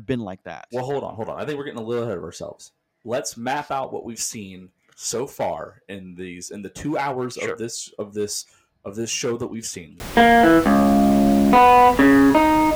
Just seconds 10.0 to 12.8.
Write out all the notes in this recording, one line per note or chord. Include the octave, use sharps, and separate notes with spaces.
A#3
E3
C#2
B3
C#3
D#4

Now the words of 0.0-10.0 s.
been like that. Well, hold on, hold on. I think we're getting a little ahead of ourselves. Let's map out what we've seen so far in these in the two hours Sure. of this of this of this show that we've seen.